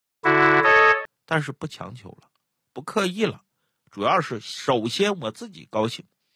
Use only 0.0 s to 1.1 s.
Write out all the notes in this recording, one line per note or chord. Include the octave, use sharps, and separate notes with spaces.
D3 E4 F#4
A4 C#5 D#5